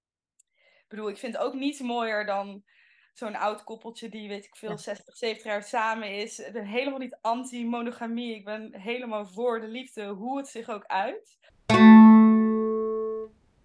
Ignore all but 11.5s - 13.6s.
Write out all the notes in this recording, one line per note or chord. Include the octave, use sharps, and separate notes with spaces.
A3 F#4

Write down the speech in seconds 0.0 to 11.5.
Ik bedoel, ik vind ook niets mooier dan zo'n oud koppeltje die, weet ik veel, ja. 60, 70 jaar samen is. Ik ben helemaal niet anti-monogamie. Ik ben helemaal voor de liefde, hoe het zich ook uit.